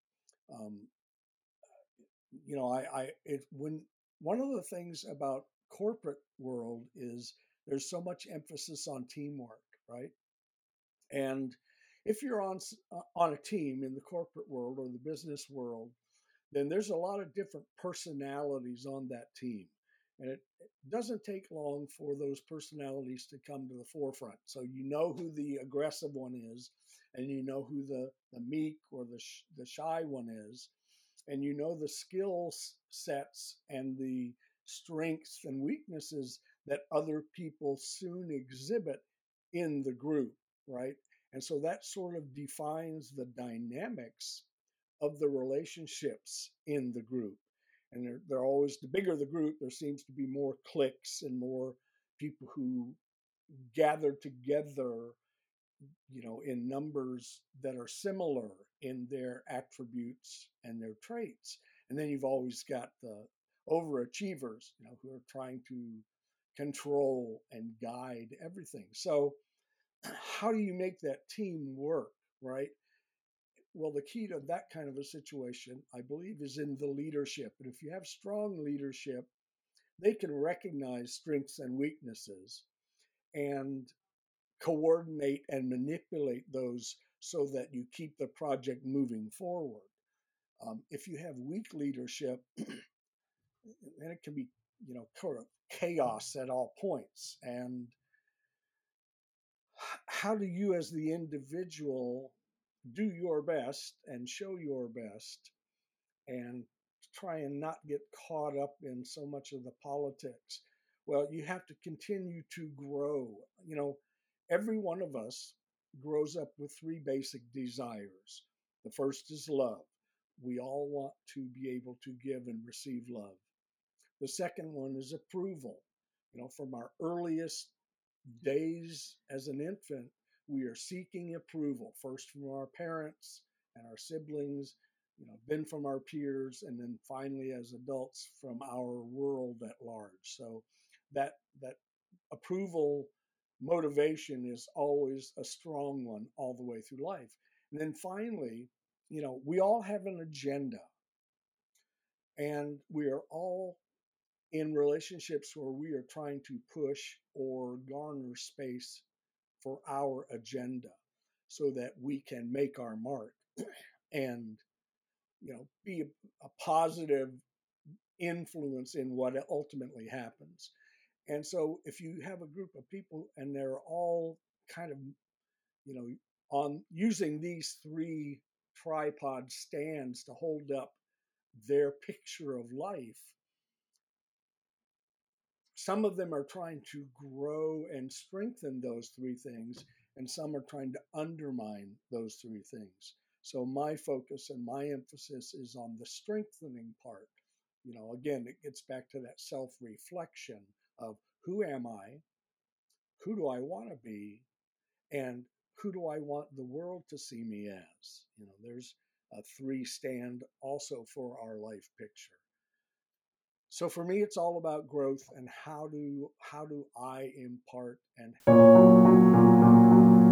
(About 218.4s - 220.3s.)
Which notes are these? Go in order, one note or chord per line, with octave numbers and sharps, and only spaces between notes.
A#2 C#5
F#3
F#3
A#2
A#2
F#3